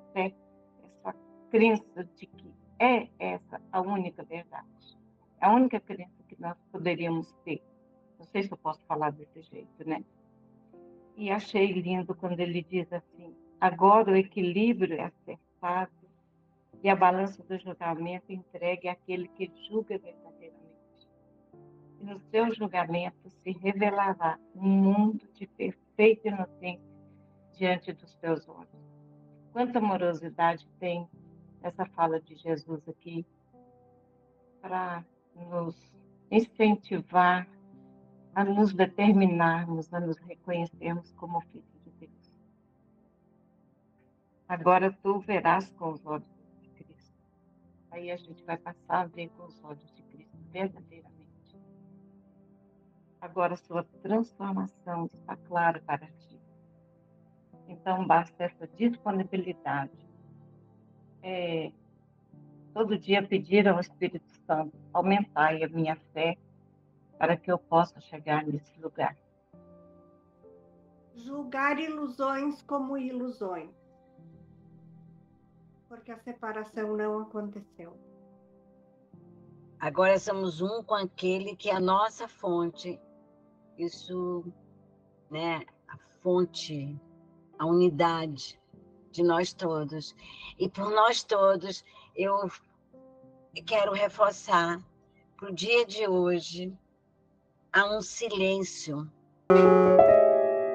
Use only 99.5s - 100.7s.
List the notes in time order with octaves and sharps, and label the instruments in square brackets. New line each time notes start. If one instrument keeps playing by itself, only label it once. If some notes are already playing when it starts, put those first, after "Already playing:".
Already playing: [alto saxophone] F#3 [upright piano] G4
[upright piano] G#4
C#5
E5
D#5